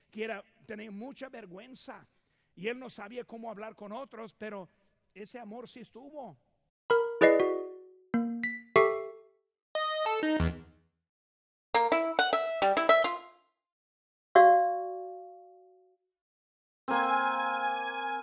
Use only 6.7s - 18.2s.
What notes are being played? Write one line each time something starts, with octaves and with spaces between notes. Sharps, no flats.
A#4 B5
E4 G#4 B4 D5 D#5 C7
F#4
A#3
B6
G4 A4 E5 C#6 B6 C7
D#5
A4
D#4
E2
A#3
E4
F#5
E5
G3
E4
E5
F4
F#4 D5 F5 C#6
A#3 C4 G#5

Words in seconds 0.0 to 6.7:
que era, tenía mucha vergüenza y él no sabía cómo hablar con otros, pero ese amor sí estuvo.